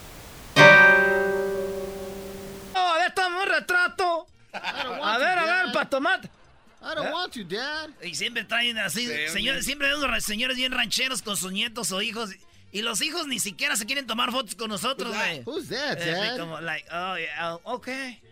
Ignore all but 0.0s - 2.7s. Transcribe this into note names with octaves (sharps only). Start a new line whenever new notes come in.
F#3 G3 G4 C5 C#5 D#5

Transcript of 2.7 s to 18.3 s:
A ver, tome un retrato. A ver, a ver, para tomar. I don't want you, Dad. Y siempre traen así, Sí, señores, siempre vemos señores bien rancheros con sus nietos o hijos. Y los hijos ni siquiera se quieren tomar fotos con nosotros, güey. Who's that, Eh, Dad? como, like, oh, yeah, oh, ok.